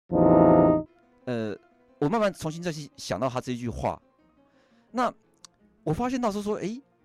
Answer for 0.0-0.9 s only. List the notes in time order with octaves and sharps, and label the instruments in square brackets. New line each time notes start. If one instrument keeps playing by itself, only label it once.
[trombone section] A1 E2 C3 F3 D#4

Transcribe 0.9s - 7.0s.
呃，我慢慢重新再去想到他这句话。那我发现到时候说，哎，